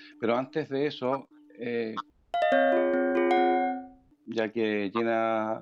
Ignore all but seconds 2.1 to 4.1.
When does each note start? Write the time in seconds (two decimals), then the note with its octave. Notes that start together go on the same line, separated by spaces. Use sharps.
2.34 F5
2.42 D#5
2.52 C4 C#5
2.72 F4 G#4
2.94 C4
3.15 F4 G#4
3.31 F#5
3.37 C4